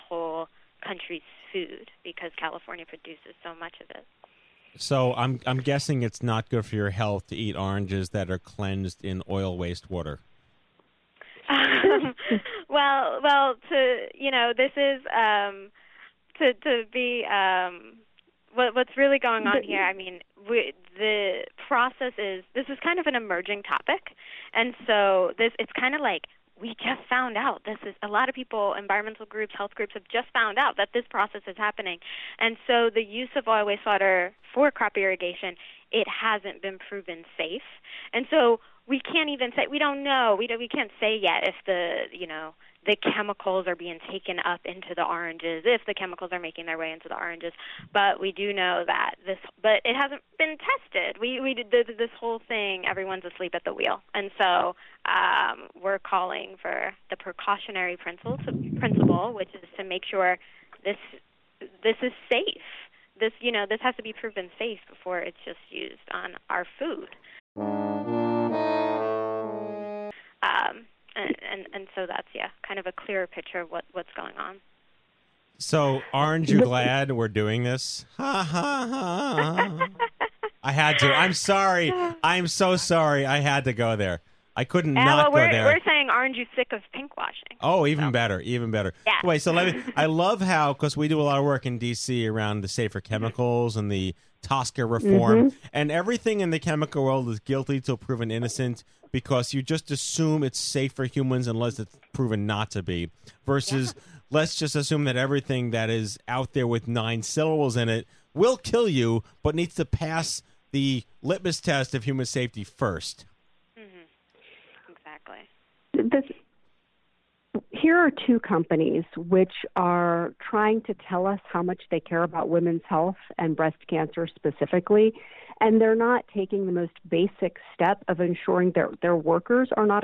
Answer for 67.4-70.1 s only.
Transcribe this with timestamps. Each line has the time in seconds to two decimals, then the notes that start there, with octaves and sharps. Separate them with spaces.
67.57 G#2 D4
68.04 A#2 D4
68.50 A2 D#4
68.98 A3
69.44 G#3